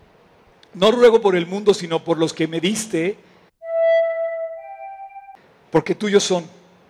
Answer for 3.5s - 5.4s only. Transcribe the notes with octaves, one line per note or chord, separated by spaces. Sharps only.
E5
G5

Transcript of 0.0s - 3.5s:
no ruego por el mundo, sino por los que me diste,